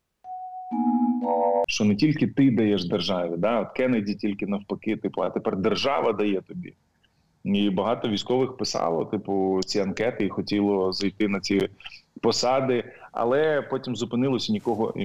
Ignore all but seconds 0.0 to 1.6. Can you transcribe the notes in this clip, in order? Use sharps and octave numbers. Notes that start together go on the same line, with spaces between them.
F#5
A#3 B3 D#4 G#5
B4 D5 F5 G5 A5 A#5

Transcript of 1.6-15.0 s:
що не тільки ти даєш державі, да от Кеннеді тільки навпаки, типу, а тепер держава дає тобі. І багато військових писало, типу, ці анкети і хотіло зайти на ці посади, але потім зупинилося нікого і